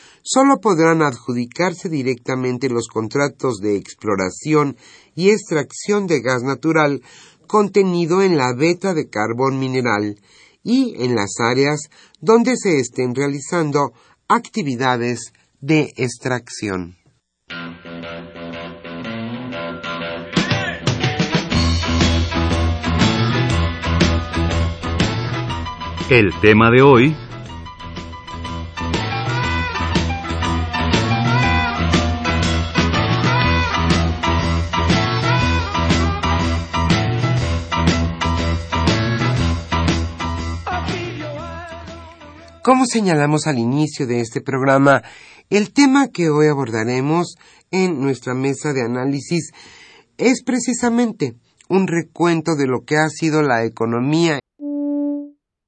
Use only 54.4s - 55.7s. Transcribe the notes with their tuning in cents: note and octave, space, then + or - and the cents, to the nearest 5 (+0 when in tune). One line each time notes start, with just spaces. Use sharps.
D4 -30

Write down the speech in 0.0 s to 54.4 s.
solo podrán adjudicarse directamente los contratos de exploración y extracción de gas natural contenido en la veta de carbón mineral y en las áreas donde se estén realizando actividades de extracción. El tema de hoy... Como señalamos al inicio de este programa, el tema que hoy abordaremos en nuestra mesa de análisis es precisamente un recuento de lo que ha sido la economía